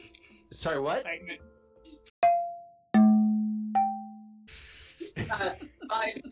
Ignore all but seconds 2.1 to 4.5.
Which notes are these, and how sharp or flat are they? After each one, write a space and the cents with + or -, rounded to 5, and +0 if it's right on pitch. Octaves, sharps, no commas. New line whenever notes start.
F5 -20
A3 -45
G5 -5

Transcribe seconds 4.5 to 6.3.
Uh, vibe